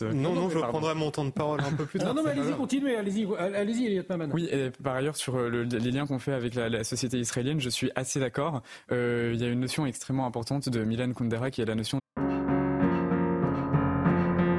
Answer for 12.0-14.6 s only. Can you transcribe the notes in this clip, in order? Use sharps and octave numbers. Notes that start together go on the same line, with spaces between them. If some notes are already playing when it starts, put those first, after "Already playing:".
C#2 C#3 F#3
C#2 C#3 F#3
F#2 F3 A#3
F#2 F3 A#3
F1 F2 C#3
F1 F2 C#3
F#1 F2 F3
F3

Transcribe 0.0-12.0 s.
Euh, non, non, je reprendrai mon temps de parole un peu plus tard. non, non, mais allez-y, continuez, allez-y, allez-y, Elliot Oui, et par ailleurs, sur euh, le, les liens qu'on fait avec la, la, société israélienne, je suis assez d'accord. Euh, il y a une notion extrêmement importante de Milan Kundera qui est la notion